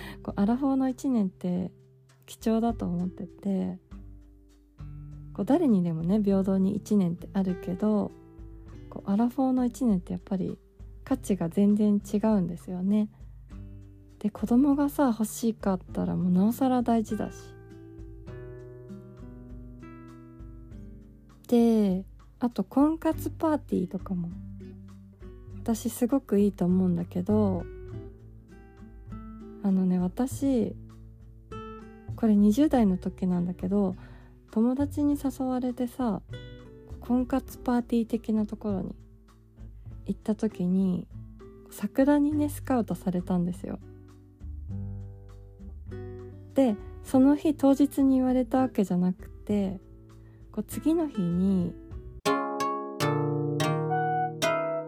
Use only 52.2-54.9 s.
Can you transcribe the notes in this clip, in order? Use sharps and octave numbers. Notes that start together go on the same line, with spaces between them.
G#3 C#4 F4
C#5
A#2 D3 A4
D#3 A#3
F#5
D#4 B4 E5 F5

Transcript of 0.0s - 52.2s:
こうアラフォーの1年って 貴重だと思ってて こう誰にでもね平等に1年ってあるけど こうアラフォーの1年ってやっぱり 価値が全然違うんですよね。で子供がさ欲しかったらもうなおさら大事だしであと婚活パーティーとかも私すごくいいと思うんだけどあのね私 これ20代の時なんだけど 友達に誘われてさ婚活パーティー的なところに行った時に桜にねスカウトされたんですよ。でその日当日に言われたわけじゃなくてこう次の日に